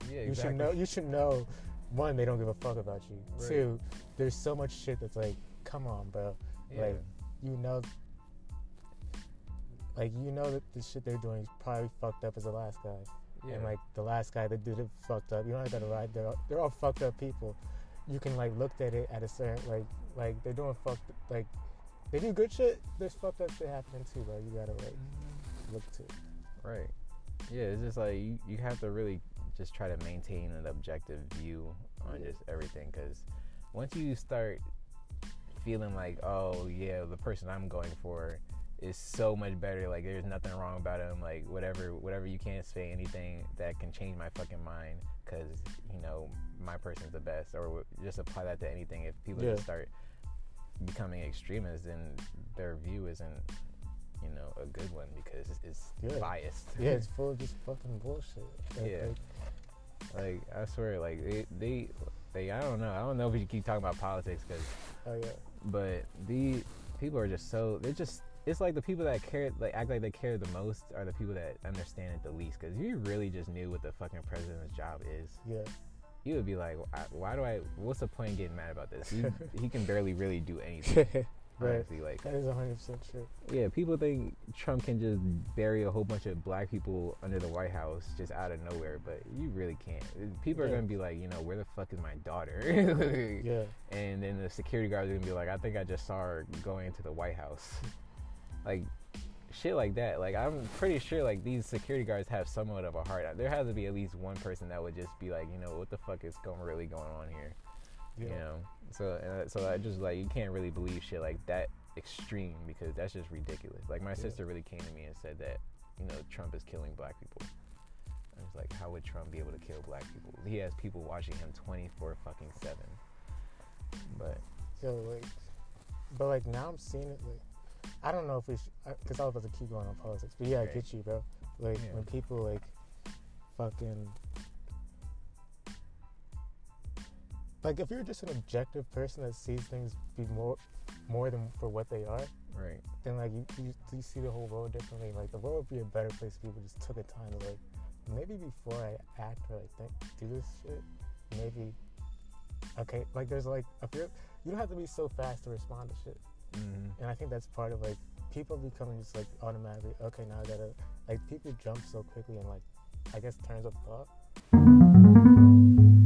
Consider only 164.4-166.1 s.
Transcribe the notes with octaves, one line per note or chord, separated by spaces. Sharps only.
F2 D3 A#3
B3
F3
G#2 F#3
G#3
A#3
B3
G#2 B3
G#2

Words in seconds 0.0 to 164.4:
yeah, You should know. You should know. One, they don't give a fuck about you. Right. Two, there's so much shit that's like, come on, bro. Yeah. Like, you know, like you know that the shit they're doing is probably fucked up as the last guy, yeah. and like the last guy that did it fucked up. You don't have to ride. They're all, they're all fucked up people. You can like look at it at a certain like like they're doing fucked like they do good shit. There's fucked up shit happening too, bro. You gotta like look to. it. Right. Yeah, it's just like you, you have to really just try to maintain an objective view on Yeah. just everything because once you start feeling like, oh, yeah, the person I'm going for is so much better, like there's nothing wrong about him, like whatever, whatever, you can't say anything that can change my fucking mind because, you know, my person's the best or just apply that to anything. If people Yeah. just start becoming extremists, then their view isn't you know, a good one because it's, it's Yeah. biased. Yeah, it's full of just fucking bullshit. Like, Yeah. like, like I swear, like they, they, they, I don't know. I don't know if we should keep talking about politics because, oh yeah. but the people are just so they're just. It's like the people that care, like act like they care the most, are the people that understand it the least. Because if you really just knew what the fucking president's job is, Yeah. you would be like, why, do I? What's the point in getting mad about this? He, he can barely really do anything. right. Honestly, like That is 100% true. Yeah, people think Trump can just bury a whole bunch of black people under the White House just out of nowhere, but you really can't. People are gonna be like, you know, where the fuck is my daughter? Yeah. And then the security guards are gonna be like, I think I just saw her going into the White House. Like shit like that. Like I'm pretty sure like these security guards have somewhat of a heart. There has to be at least one person that would just be like, you know, what the fuck is going really going on here? Yeah. you know so so i just like you can't really believe shit like that extreme because that's just ridiculous like my Yeah. sister really came to me and said that you know trump is killing black people i was like how would trump be able to kill black people he has people watching him 24 fucking 7 but So like, but like now I'm seeing it. Like, I don't know if we, because I was about to keep going on politics, but yeah, I get you, bro. Like Yeah. when people like, fucking, like if you're just an objective person that sees things be more, more than for what they are, right then like you, you, you see the whole world differently. Like the world would be a better place if people just took the time to like, maybe before I act or I think do this shit, maybe. Okay, like there's like if you're you don't have to be so fast to respond to shit, mm-hmm. and I think that's part of like people becoming just like automatically okay now I gotta like people jump so quickly and like I guess turns of thought